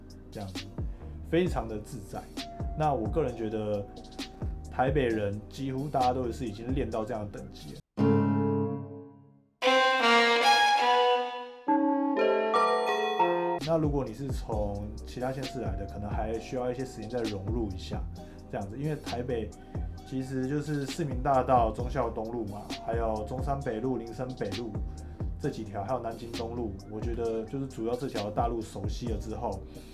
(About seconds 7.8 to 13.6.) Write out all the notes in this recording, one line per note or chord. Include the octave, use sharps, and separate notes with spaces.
G#2 C#3 A3
C4
A#3
G#5
B3
C#4 D#4
A3 G4 C5 D#5
B4 F#5 A#5 D6 A#6
G#4 F#5 D#7
F3 A#5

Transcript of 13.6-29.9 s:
那如果你是从其他县市来的，可能还需要一些时间再融入一下，这样子。因为台北其实就是市民大道、忠孝东路嘛，还有中山北路、林森北路这几条，还有南京东路。我觉得就是主要这条大路熟悉了之后，